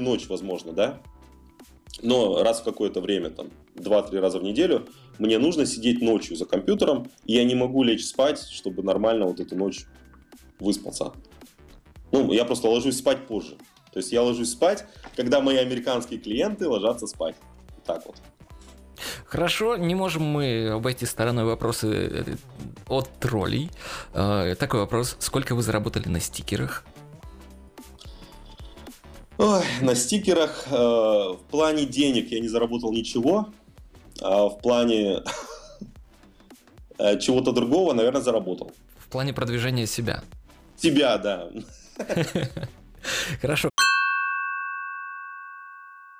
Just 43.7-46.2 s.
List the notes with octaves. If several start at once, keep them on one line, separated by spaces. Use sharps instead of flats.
C#6 F#6 G6 E7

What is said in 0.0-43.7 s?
ночь, возможно, да, но раз в какое-то время, там, 2-3 раза в неделю, мне нужно сидеть ночью за компьютером, и я не могу лечь спать, чтобы нормально вот эту ночь выспаться. Ну, я просто ложусь спать позже. То есть я ложусь спать, когда мои американские клиенты ложатся спать. Так вот. Хорошо, не можем мы обойти стороной вопросы э, от троллей. Э, такой вопрос. Сколько вы заработали на стикерах? Ой, на стикерах э, в плане денег я не заработал ничего, а в плане чего-то другого, наверное, заработал. В плане продвижения себя. Себя, да. Хорошо,